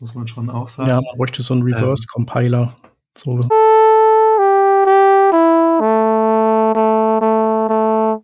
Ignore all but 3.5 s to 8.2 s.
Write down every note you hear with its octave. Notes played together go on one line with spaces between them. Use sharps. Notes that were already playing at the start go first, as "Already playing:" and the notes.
Already playing: A4
G4
G4
E4
A3
A3
A3
A3